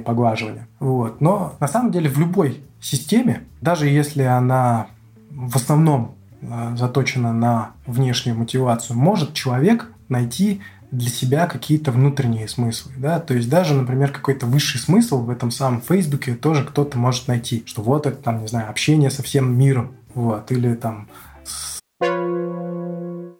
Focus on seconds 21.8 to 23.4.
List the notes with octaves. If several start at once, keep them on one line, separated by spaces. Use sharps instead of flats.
F3 F4 B4 C#5